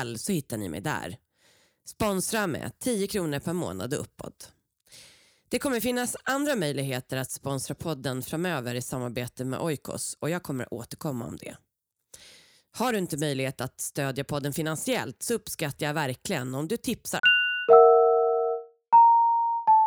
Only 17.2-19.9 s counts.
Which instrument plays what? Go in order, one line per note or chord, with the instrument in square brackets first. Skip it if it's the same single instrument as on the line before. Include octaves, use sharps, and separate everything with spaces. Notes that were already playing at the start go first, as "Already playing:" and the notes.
[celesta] F#6 F7
A#4 E5 F#5 E6
A#5
A5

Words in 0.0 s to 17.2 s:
så hittar ni mig där. Sponsra med 10 kronor per månad och uppåt. Det kommer finnas andra möjligheter att sponsra podden framöver i samarbete med Oikos och jag kommer återkomma om det. Har du inte möjlighet att stödja podden finansiellt så uppskattar jag verkligen om du tipsar